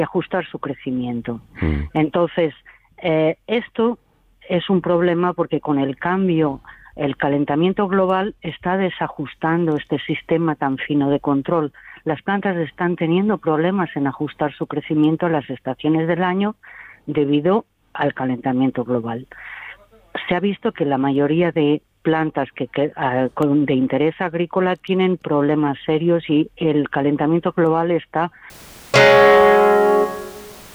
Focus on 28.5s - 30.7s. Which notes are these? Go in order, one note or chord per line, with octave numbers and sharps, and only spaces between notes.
F#3 G#3 C#4